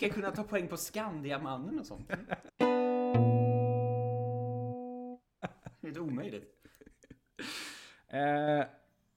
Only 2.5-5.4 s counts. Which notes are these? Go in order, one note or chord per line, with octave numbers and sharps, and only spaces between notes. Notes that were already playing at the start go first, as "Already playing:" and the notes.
B3 D4 B4
A#2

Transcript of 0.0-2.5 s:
jag kunna ta poäng på Skandiamannen och sånt?